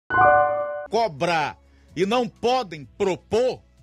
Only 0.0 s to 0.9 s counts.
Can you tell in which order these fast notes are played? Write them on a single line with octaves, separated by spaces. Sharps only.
F#6 C6 F#5 D6 D5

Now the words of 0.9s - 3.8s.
cobrar e não podem propor,